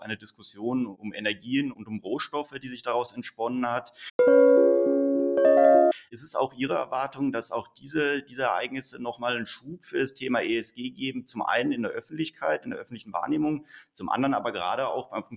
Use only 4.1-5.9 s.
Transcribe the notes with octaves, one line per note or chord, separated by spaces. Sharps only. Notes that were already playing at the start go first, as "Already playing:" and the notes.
B4
C#4 C#5
F4 G#4
C#4
F4 G#4
C#5
C#4 D#5
F5
D#5
F4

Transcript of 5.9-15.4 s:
Ist es auch Ihre Erwartung, dass auch diese, diese Ereignisse nochmal einen Schub für das Thema ESG geben? Zum einen in der Öffentlichkeit, in der öffentlichen Wahrnehmung, zum anderen aber gerade auch beim